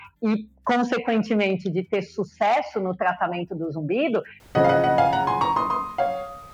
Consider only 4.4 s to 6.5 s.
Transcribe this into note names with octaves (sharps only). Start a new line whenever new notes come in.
C#3 F3 C4 D#5 F#5
F5
D#5 F#5
D#5 F#5
F5 G#5
F#5 A#5
G#5 C6
A#5 C#6
C6 D#6
C6 D#6
C#5 F5